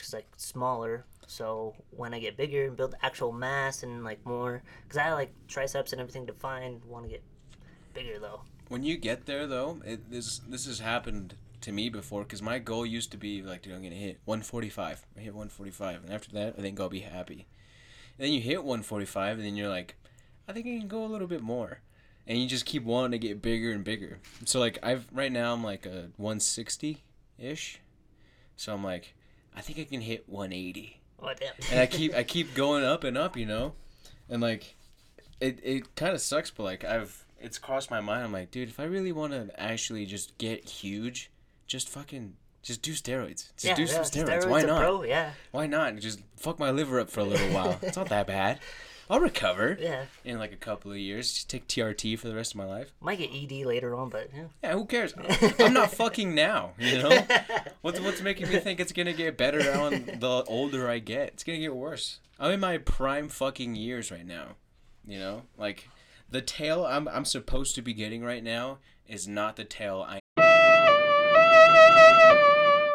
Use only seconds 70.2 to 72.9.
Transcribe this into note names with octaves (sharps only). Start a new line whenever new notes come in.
E5
D5
E5
D5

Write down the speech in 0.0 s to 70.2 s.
Cause like smaller. So when I get bigger and build actual mass and like more, cause I like triceps and everything defined. Want to get bigger though. when you get there though it, this this has happened to me before because my goal used to be like dude i'm gonna hit 145 i hit 145 and after that i think i'll be happy. And then you hit 145 and then you're like i think i can go a little bit more. And you just keep wanting to get bigger and bigger. So like i've right now i'm like a 160 ish so i'm like i think i can hit 180 Oh damn. and I keep I keep going up and up, you know, and like, it it kind of sucks, but like I've it's crossed my mind. I'm like, dude, if I really want to actually just get huge, just fucking just do steroids. Just yeah, do some yeah, steroids. Why not? Pro, yeah, Why not? Just fuck my liver up for a little while. it's not that bad. I'll recover yeah. in like a couple of years. Just take TRT for the rest of my life. Might get ED later on, but yeah. Yeah, who cares? I'm not fucking now, you know? What's what's making me think it's gonna get better on the older I get? It's gonna get worse. I'm in my prime fucking years right now. You know? Like the tail I'm I'm supposed to be getting right now is not the tail I